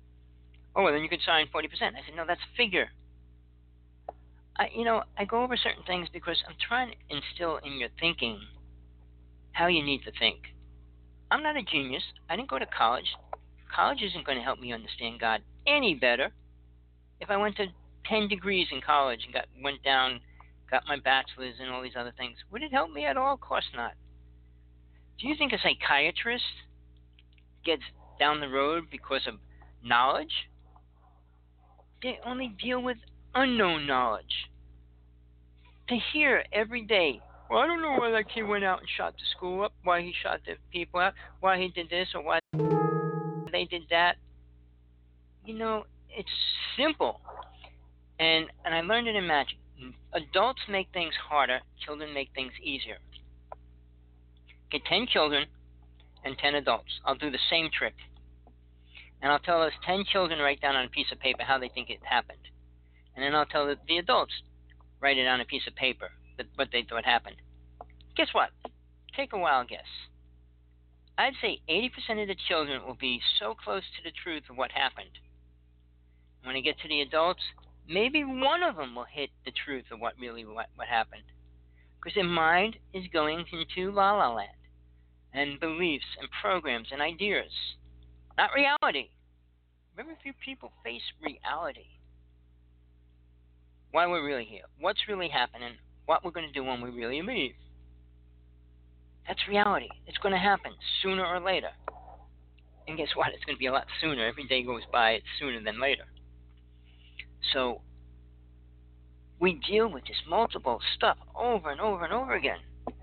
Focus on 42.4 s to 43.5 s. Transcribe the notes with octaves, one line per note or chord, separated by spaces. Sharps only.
D#3
A4
E3
G#4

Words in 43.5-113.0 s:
they did that. You know, it's simple. And and I learned it in magic. Adults make things harder, children make things easier. Get 10 children and 10 adults. I'll do the same trick. And I'll tell those 10 children write down on a piece of paper how they think it happened. And then I'll tell the, the adults, write it on a piece of paper, what they thought happened. Guess what? Take a wild guess. I'd say 80% of the children will be so close to the truth of what happened. When I get to the adults, maybe one of them will hit the truth of what really what, what happened. Because their mind is going into la la land and beliefs and programs and ideas, not reality. Very few people face reality. Why we're really here, what's really happening, what we're going to do when we really leave. That's reality. It's going to happen sooner or later. And guess what? It's going to be a lot sooner. Every day goes by, it's sooner than later. So we deal with this multiple stuff over and over and over again.